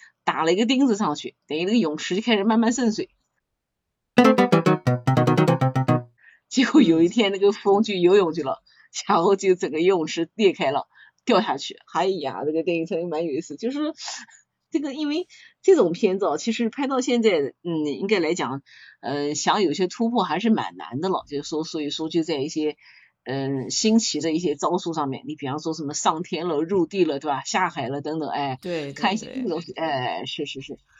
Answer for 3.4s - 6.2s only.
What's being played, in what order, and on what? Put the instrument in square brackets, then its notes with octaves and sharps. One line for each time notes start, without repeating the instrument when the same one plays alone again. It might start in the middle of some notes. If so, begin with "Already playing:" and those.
[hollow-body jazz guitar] B3
A3 C4
G3 B3
E3 G3
D#3 F#3
B2
C3
B2 D#3
B2 D#3
D#3 F#3
C3 E3
C3
C3
B2 D#3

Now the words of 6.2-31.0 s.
结果有一天那个富翁去游泳去了，然后就整个游泳池裂开了，掉下去。哎呀，这个电影真的蛮有意思。就是这个，因为这种片子其实拍到现在，嗯，应该来讲，嗯，想有些突破还是蛮难的了。就是说，所以说就在一些嗯新奇的一些招数上面，你比方说什么上天了、入地了，对吧？下海了等等，哎，对，看一些这个东西，哎，是是是。